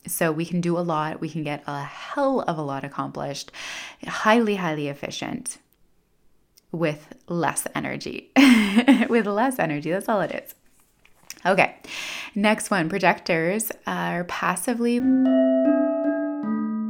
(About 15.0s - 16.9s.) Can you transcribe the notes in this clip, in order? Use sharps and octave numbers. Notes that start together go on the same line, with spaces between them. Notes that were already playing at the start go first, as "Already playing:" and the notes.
Already playing: C4
E5
D4
D4
A3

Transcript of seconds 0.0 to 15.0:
So we can do a lot, we can get a hell of a lot accomplished, highly, highly efficient with less energy. with less energy. That's all it is. Okay, next one projectors are passively